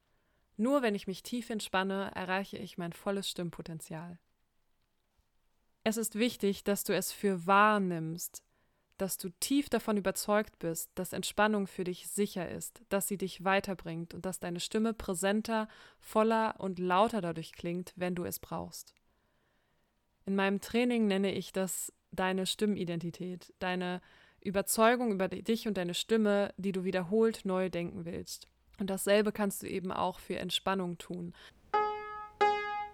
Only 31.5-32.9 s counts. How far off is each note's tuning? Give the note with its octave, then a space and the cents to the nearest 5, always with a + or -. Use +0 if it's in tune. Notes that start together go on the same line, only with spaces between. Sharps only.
G#4 +25
G#4 -5